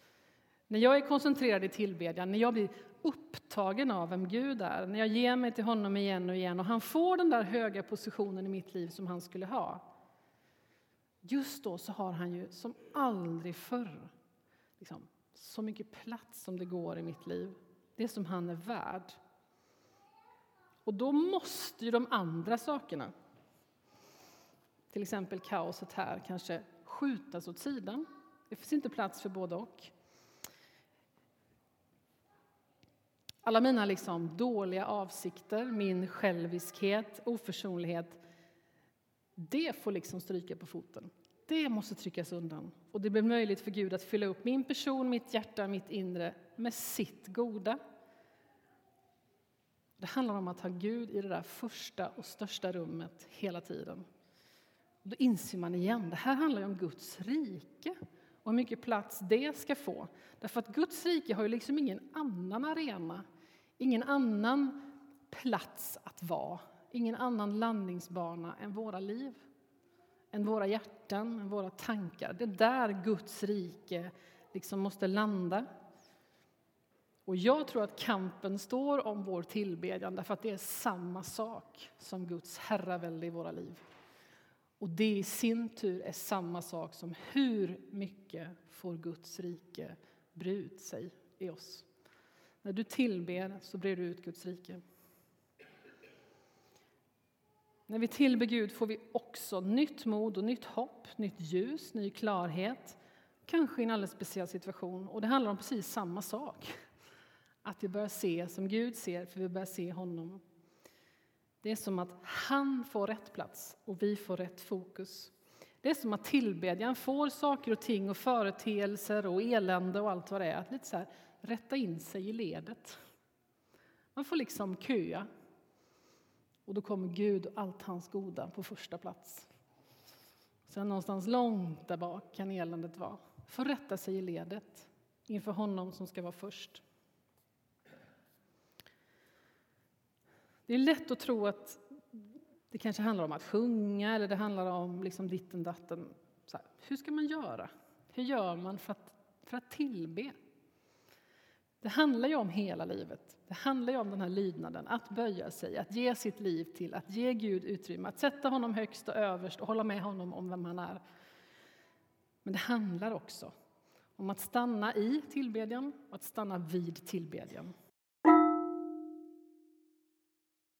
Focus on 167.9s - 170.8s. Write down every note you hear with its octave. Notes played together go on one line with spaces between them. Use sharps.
D#4 F4 F5 E6